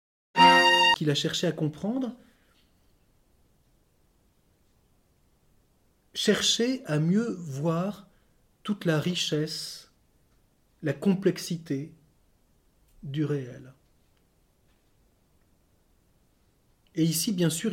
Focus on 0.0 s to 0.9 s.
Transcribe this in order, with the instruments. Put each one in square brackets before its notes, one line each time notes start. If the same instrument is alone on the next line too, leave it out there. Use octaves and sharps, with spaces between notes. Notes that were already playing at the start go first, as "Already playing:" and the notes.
[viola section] F3 C4 A#5